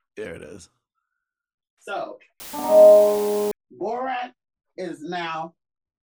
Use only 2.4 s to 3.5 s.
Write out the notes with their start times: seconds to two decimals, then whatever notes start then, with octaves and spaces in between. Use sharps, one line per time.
2.53 D4
2.58 B3
2.63 D#4
2.68 G#3
2.74 C5